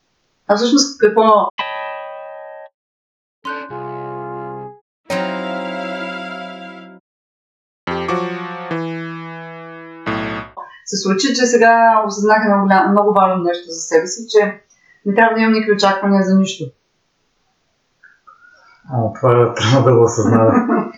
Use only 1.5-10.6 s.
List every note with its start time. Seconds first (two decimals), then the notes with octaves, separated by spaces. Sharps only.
1.59 C#5 D#5 G5 A5 B5
3.45 C#4 D4 A4 C6 F#6 G6
3.70 C2 F4 G#4
5.10 F#3 C4 D#4 E4 C#5 F5
7.87 F2 G4
8.08 F3 F#3 F#4 C#6 D6
8.71 E3
10.06 B1 A2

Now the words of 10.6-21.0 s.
се случи, че сега осъзнах много, много важно нещо за себе си, че не трябва да имам никакви очаквания за нищо. А, това е трудно да го осъзнава